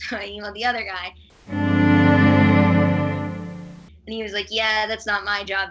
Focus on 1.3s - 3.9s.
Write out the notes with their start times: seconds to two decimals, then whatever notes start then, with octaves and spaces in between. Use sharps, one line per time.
1.49 G2 D3 F3 G#3 C4 D4